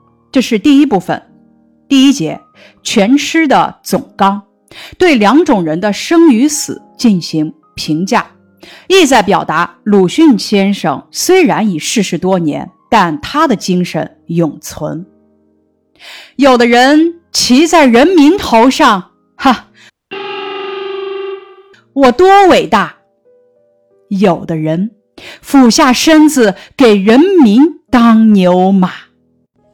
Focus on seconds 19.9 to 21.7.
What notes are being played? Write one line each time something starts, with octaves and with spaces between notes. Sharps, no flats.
G4 G#4